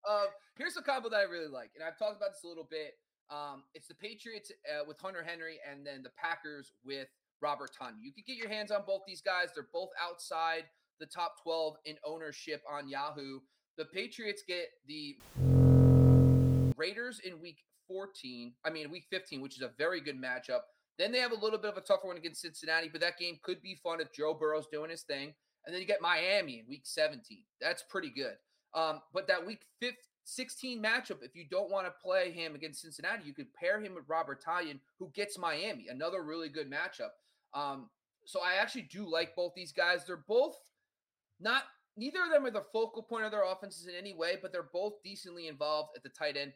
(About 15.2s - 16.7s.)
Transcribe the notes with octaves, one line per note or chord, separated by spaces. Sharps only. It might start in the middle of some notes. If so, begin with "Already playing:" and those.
F1